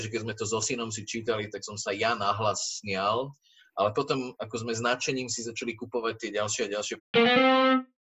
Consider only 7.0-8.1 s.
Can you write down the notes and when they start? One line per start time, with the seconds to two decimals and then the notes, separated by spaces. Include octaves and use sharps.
7.15 A#3
7.26 B3
7.36 C4